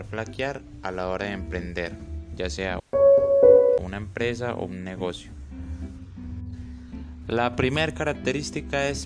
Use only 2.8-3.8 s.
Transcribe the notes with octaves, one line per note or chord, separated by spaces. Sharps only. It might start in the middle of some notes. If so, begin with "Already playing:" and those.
C#5
C#5
B4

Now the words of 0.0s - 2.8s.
flaquear a la hora de emprender, ya sea